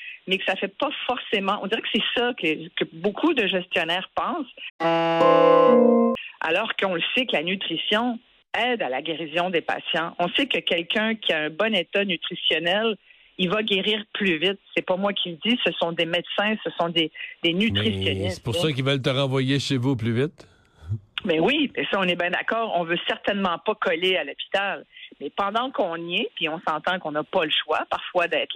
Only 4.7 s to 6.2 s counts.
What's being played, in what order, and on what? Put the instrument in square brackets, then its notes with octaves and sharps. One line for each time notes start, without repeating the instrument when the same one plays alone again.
[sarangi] E3
[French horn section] D4 B4 [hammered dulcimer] C5
[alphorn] A#3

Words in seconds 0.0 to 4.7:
mais que ça fait pas forcément. On dirait que c'est ça que, que beaucoup de gestionnaires pensent,